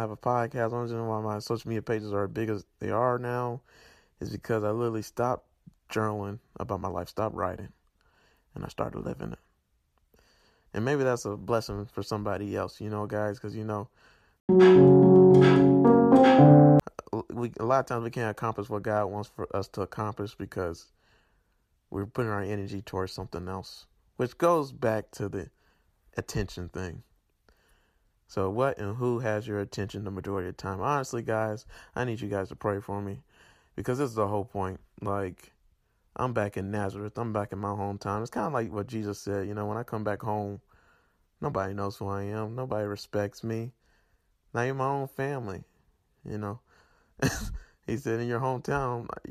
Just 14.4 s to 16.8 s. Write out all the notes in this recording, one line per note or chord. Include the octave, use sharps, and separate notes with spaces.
F#3
C#3
F#3
C#3
C#3
A#3
C4
D3